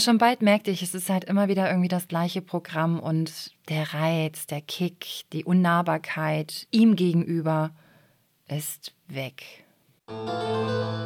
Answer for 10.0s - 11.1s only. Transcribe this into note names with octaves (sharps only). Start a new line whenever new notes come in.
A2
E3 F4
A2 A4
C5
A2 B4
E3